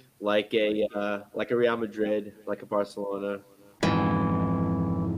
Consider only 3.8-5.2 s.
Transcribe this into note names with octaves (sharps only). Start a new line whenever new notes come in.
F2 G#2 E3